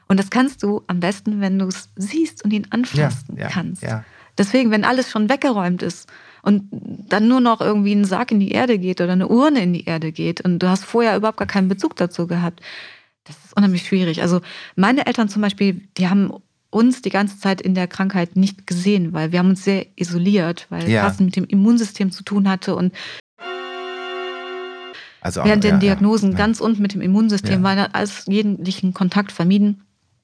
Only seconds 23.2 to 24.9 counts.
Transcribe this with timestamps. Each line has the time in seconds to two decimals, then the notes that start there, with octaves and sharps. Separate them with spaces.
23.41 C4 F#4 F5